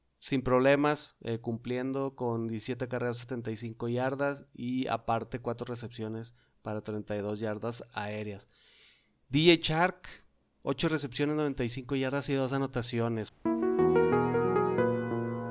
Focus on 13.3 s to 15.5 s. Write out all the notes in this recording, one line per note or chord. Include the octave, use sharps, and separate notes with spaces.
A#3 E4
F#4
E2 F#4
A#4
B2 G#4
A#4
F#3
G#4
A#2 B4
A#2